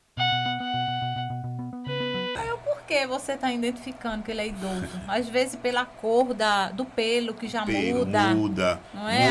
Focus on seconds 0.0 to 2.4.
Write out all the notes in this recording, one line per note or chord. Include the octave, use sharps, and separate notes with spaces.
B2 F#5
B2
B3
B3 F#5
B2
B2
B2
B2
B2
B2
B3
B3
C#3 B4
B3
F#3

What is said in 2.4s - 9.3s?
Aí eu, por que você está identificando que ele é idoso? Às vezes pela cor da, do pelo que já pelo, muda. muda, Não é?